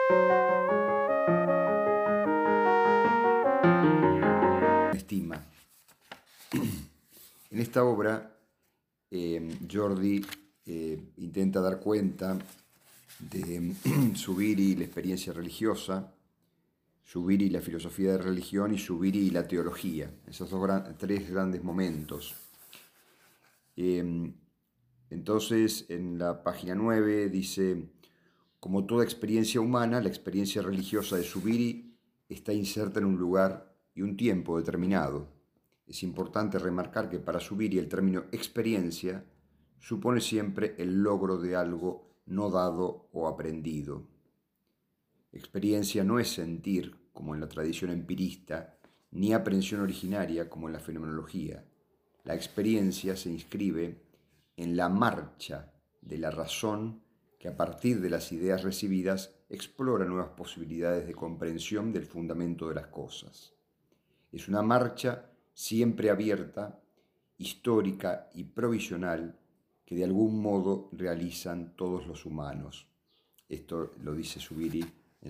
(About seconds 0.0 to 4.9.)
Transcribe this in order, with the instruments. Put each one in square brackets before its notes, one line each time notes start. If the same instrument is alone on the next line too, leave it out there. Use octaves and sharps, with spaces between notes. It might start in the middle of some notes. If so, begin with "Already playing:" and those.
Already playing: [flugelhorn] C5
[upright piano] F#3
F#4
F#3
[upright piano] G#3 [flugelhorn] C#5
[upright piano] G#4
[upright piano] C#4 [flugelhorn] D#5
[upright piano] F3
[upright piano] C#4 [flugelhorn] D#5
[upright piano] G#3
G#4
G#3
[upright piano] D#4 [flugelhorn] A#4
[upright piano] G#3
F#4
G#3
A#3
F#4
[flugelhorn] C4 [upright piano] C#4
[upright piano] F3
D#3
F#2
[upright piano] G#3 [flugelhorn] C4
[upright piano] F#2
[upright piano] A#3 [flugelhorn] D#4